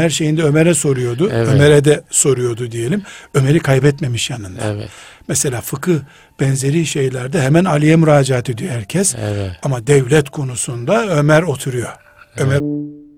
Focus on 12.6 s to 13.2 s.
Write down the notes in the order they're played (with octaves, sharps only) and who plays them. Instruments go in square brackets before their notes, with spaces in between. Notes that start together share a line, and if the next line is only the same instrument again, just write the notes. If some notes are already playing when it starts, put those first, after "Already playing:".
Already playing: [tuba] D3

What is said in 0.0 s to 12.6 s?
her şeyinde Ömer'e soruyordu. Evet. Ömer'e de soruyordu diyelim. Ömer'i kaybetmemiş yanında. Evet, Mesela fıkıh benzeri şeylerde hemen Ali'ye müracaat ediyor herkes. evet, Ama devlet konusunda Ömer oturuyor. Ömer